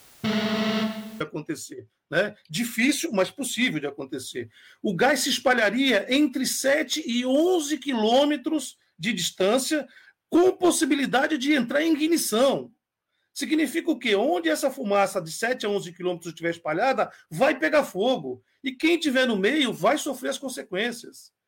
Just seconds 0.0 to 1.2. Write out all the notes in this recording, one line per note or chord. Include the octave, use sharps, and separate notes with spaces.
G#3 A3